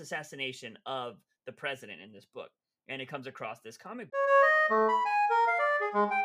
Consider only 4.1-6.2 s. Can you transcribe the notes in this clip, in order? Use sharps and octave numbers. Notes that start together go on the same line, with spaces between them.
C#5
C#5
D#5
A3
B5
G#5
A#4
F5
D5
G#4
G#3
G5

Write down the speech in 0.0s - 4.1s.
assassination of the president in this book. And it comes across this comic